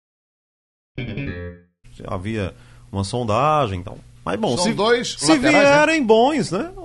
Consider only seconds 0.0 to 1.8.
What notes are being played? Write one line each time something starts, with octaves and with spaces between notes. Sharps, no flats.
A#2
G2
C#3
F2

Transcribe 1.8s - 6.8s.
havia uma sondagem e tal. Mas bom, São se, dois se laterais, né? vierem bons, né?